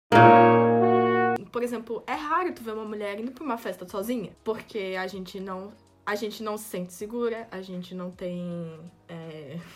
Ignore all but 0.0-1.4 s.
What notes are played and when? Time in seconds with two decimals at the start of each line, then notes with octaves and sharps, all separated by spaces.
0.12 A#2 A#3 C#4 D#4 C#5
0.80 F#4